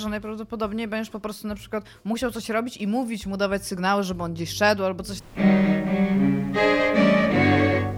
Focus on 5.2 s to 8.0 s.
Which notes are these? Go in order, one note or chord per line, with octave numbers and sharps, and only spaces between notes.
D#3 F#3 G3 D#4
F#3 G3
C#3
D4 G#4 C5 D#5
E3 G3 A3 C#4 D5 D#5
G2 D3 B3 E4 F#4 C#5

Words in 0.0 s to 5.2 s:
że najprawdopodobniej będziesz po prostu na przykład musiał coś robić i mówić mu, dawać sygnały, żeby on gdzieś szedł albo coś